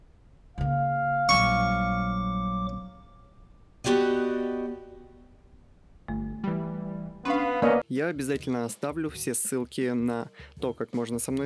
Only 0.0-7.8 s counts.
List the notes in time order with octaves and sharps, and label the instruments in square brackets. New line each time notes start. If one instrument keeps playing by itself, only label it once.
[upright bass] C#3 A#3 [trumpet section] F5
[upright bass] A#1 G3 [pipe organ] F#3 D6 [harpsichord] C#6
[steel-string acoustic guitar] B3 F#4 G4 D5 D#5
[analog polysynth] G1 [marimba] A3
[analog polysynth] E3 G3
[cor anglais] B3 [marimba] C#4 D4 [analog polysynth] B4 F5
[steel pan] A#3 B3 D#5 [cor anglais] C#4 [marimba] D5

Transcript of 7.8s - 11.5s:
я обязательно оставлю все ссылки на то, как можно со мной